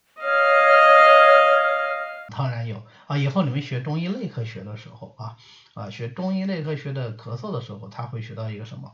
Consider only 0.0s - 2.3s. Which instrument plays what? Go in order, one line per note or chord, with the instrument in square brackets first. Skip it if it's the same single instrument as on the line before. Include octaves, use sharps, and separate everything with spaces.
[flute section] C#5 F6 [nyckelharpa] D#5 F5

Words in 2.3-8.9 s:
当然有啊。以后你们学中医内科学的时候啊。啊，学中医内科学的咳嗽的时候，他会学到一个什么？